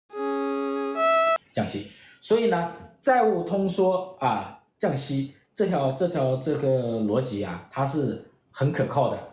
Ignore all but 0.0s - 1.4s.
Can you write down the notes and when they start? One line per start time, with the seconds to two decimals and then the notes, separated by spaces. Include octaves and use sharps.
0.13 C#4 G#4
0.97 E5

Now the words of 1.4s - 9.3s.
降息。所以呢，债务通缩啊，降息这条这条这个逻辑啊，它是很可靠的。